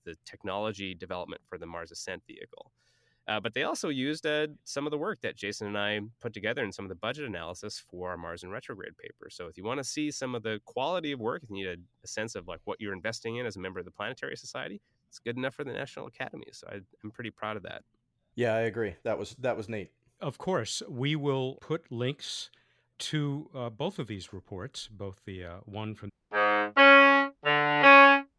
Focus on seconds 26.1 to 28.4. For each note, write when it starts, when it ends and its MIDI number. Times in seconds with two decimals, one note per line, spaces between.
26.34 26.62 44
26.78 27.21 61
27.46 27.80 50
27.83 28.15 61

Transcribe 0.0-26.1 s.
the technology development for the Mars Ascent vehicle. Uh, but they also used uh, some of the work that Jason and I put together in some of the budget analysis for our Mars in retrograde paper. So if you want to see some of the quality of work, if you need a, a, sense of like what you're investing in as a member of the Planetary Society, it's good enough for the National Academy. So I, I'm pretty proud of that. Yeah, I agree. That was that was neat. Of course, we will put links to uh, both of these reports, both the uh, one from